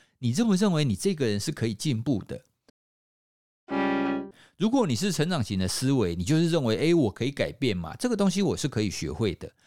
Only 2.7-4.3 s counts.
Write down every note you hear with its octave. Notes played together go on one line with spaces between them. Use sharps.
C#2 G3 C#4